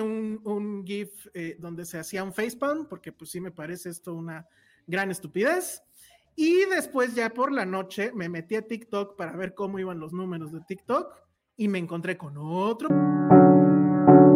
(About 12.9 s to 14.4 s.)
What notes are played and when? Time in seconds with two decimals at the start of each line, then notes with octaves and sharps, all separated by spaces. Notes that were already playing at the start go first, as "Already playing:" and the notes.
Already playing: D3 F#3 C#4 F#4
13.30 D3 F#3 C#4 F#4
14.07 D3 F#3 C#4 F#4